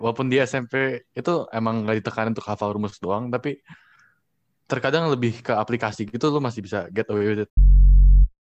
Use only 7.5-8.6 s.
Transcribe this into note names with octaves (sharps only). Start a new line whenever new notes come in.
F#1